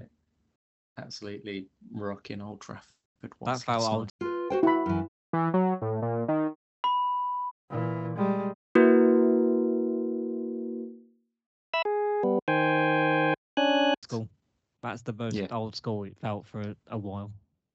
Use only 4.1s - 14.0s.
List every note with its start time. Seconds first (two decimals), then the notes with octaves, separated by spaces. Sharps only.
4.21 F4 B4
4.50 F#4 C5 G5
4.63 E4 F#4 B5
4.86 F#2 E3
5.33 E3
5.54 F#3
5.82 A2
6.02 A#2
6.28 D#3
6.84 B5
7.70 A#2 E3
8.17 G3 G#3
8.75 A#3 E4 F#4 A#4 B4
11.74 E5 B5 E6
11.85 G#4
12.23 G3 B3
12.48 D#3 C5 G5 G#5
13.57 C#4 D4 G#5 F#6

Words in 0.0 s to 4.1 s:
Yeah. absolutely rocking old trafford that felt old night.